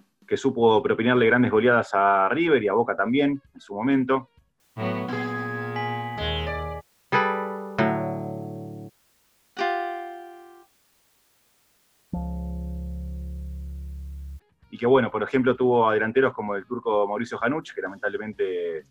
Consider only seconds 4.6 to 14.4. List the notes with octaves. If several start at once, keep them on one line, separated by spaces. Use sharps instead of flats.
A2 F#3 B3
A#2 B3 G#4
G#5 B6 F#7
D#2 G#3
D5
G3 G#4 A4 B4
A2 D3 F#3
F4 G4 F#5
C#2 F3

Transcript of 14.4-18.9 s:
Y que, bueno, por ejemplo, tuvo a delanteros como el turco Mauricio Januch, que lamentablemente